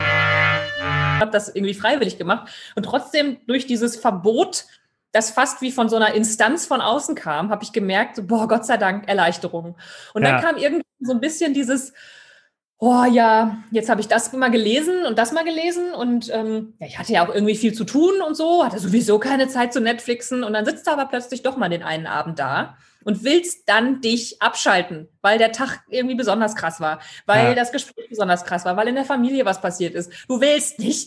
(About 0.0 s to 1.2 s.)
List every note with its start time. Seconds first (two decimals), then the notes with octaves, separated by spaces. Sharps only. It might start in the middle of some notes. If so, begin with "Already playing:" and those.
Already playing: G#2 D#3 D5
0.78 F#2 D3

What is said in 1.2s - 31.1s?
habe das irgendwie freiwillig gemacht. Und trotzdem durch dieses Verbot das fast wie von so einer Instanz von außen kam, habe ich gemerkt, boah, Gott sei Dank, Erleichterung. Und dann kam irgendwie so ein bisschen dieses, oh ja, jetzt habe ich das mal gelesen und das mal gelesen und ähm, ja, ich hatte ja auch irgendwie viel zu tun und so, hatte sowieso keine Zeit zu Netflixen und dann sitzt du aber plötzlich doch mal den einen Abend da und willst dann dich abschalten, weil der Tag irgendwie besonders krass war, weil ja. das Gespräch besonders krass war, weil in der Familie was passiert ist. Du willst nicht